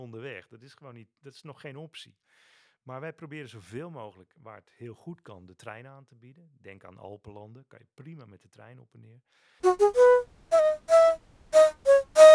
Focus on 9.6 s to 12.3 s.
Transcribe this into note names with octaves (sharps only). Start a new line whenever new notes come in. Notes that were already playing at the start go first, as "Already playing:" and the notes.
F#4
G#4
B4
E5
D#5
E5
D#5
C#5
D#5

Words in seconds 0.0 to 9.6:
onderweg. Dat is gewoon niet, dat is nog geen optie. Maar wij proberen zoveel mogelijk, waar het heel goed kan, de trein aan te bieden. Denk aan Alpenlanden, kan je prima met de trein op en neer.